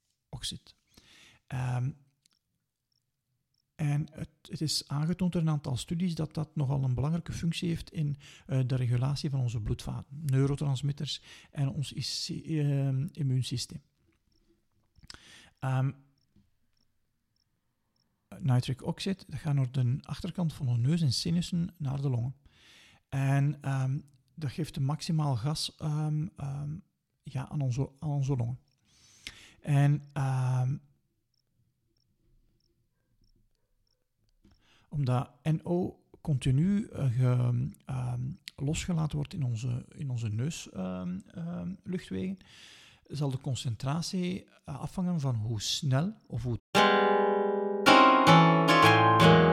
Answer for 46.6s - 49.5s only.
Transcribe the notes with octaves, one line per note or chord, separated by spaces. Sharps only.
G3 G#3 B3
C4 C#4 D#4 E4 F#4 A#4
E3 C#4 A4
D#4 F4 C#5 D5 E5
A2 G5 G#5 C6
E2 F#3 G#3 A#3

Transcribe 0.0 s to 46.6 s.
oxide. Um, en het, het, is aangetoond door een aantal studies dat dat nogal een belangrijke functie heeft in uh, de regulatie van onze bloedvaten, neurotransmitters en ons uh, immuunsysteem. Um, nitric oxide dat gaat naar de achterkant van de neus en sinussen naar de longen. En dat geeft maximaal gas um, ja, aan, onze, aan onze longen. En omdat NO continu uh, losgelaten wordt in onze, in onze neusluchtwegen, zal de concentratie eh, afhangen van hoe snel of hoe